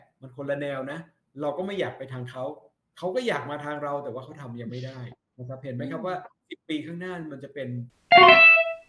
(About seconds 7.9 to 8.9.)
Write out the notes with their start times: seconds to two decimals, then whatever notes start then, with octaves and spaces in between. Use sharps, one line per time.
8.12 F5
8.17 F#4
8.23 C6
8.28 E5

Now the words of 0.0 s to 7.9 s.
มันคนละแนวนะเราก็ไม่อยากไปทางเขาเขาก็อยากมาทางเราแต่ว่าเขาทำยังไม่ได้นะครับเห็นไหมครับว่าสิบปีข้างหน้ามันจะเป็น